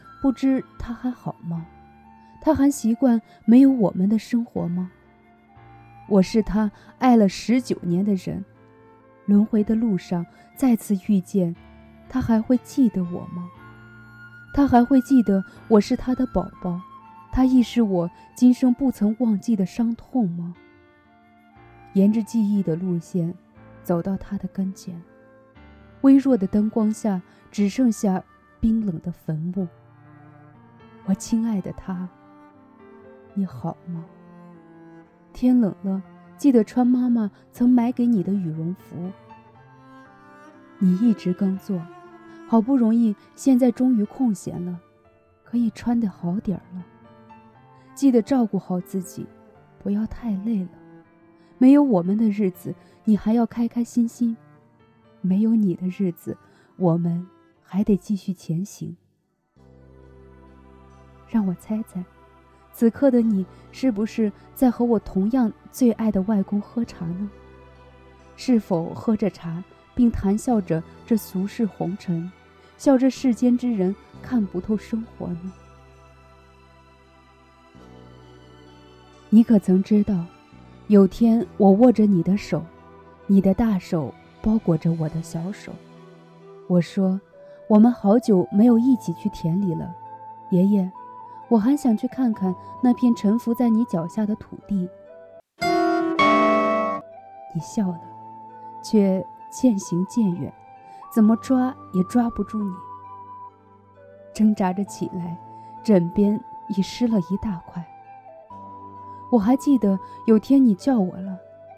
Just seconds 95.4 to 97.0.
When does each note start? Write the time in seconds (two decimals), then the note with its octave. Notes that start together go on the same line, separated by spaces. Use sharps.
95.62 E4 F#4 F5
96.19 G2 A3 E5 C#6